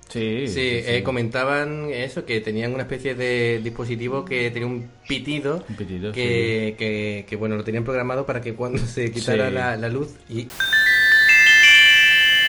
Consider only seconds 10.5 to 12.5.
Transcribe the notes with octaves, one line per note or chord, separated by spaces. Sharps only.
G6
A6
B6
A6
C7 E7
E7 G7
D7 F#7